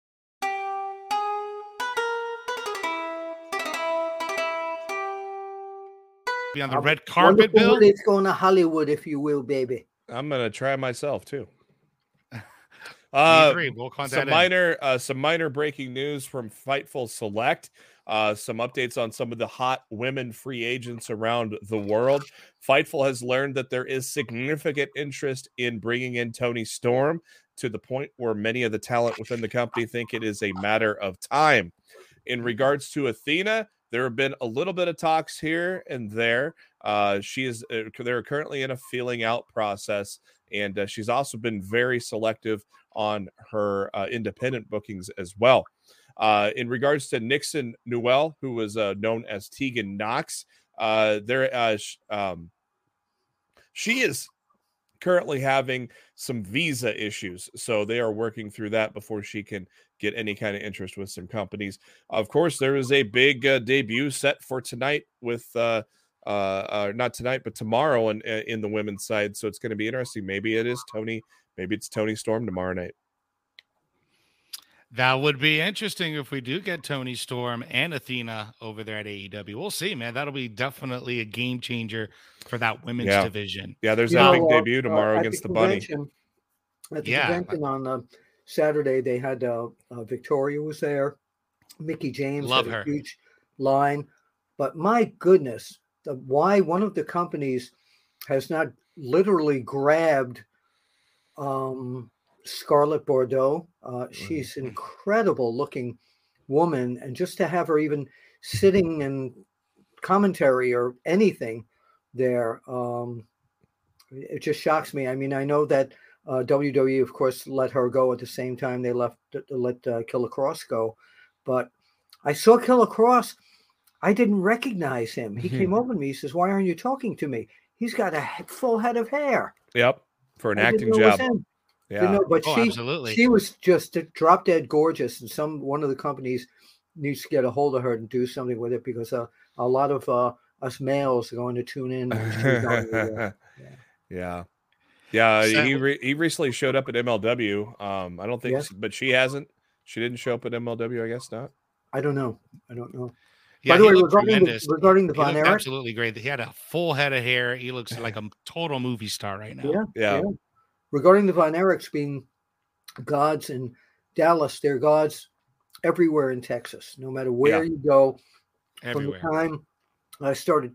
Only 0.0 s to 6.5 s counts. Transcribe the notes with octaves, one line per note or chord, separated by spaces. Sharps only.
G4
G#4
B4
A#4
B4
A#4
G#4
G4
E4
G4
E4
D#4
E4
E4
G4
E4
G4
B4